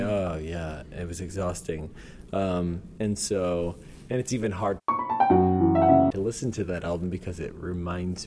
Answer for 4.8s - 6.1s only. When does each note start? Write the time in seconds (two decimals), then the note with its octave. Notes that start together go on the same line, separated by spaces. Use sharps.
4.88 C#6
4.99 B5
5.10 A5
5.20 G5
5.30 F#2 F#4 F#5
5.60 E3
5.75 E5
5.82 F#5
5.89 C#3 E5